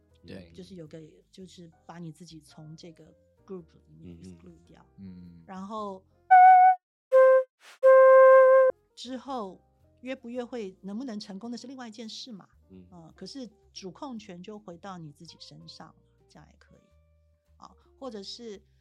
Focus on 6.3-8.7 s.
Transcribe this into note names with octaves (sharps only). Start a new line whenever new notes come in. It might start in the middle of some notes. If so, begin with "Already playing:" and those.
Already playing: F#5
C5
C5